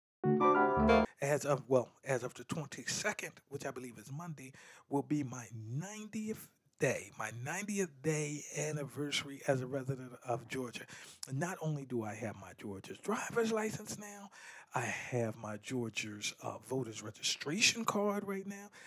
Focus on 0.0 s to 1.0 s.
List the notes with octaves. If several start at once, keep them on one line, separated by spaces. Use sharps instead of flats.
D3 A3 F#4
D4 F#4 C5 B5 D6
C3 F#5 B5 F6
D2 A3
D#3 F3 A3 A#3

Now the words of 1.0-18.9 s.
as of well as of the 22nd, which I believe is Monday, will be my 90th day, my 90th day anniversary as a resident of Georgia. Not only do I have my Georgia's driver's license now, I have my Georgia's uh, voter's registration card right now.